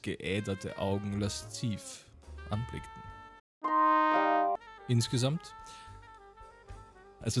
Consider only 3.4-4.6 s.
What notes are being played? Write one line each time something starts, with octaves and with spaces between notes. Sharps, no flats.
D#4 A#5 C6
G3 F5 D6